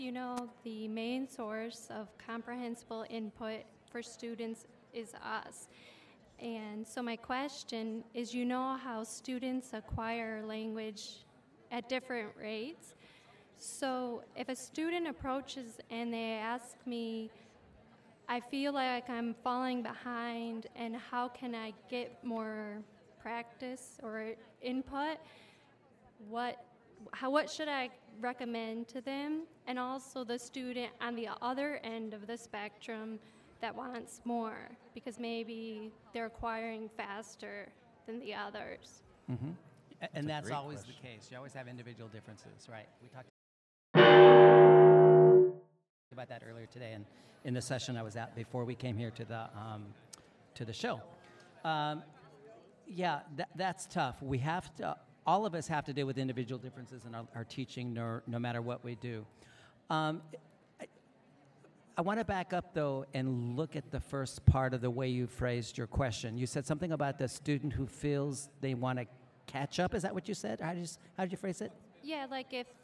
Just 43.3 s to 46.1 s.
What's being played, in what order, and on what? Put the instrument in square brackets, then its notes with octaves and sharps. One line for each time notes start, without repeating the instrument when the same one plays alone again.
[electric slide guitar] D#3 F#4 D5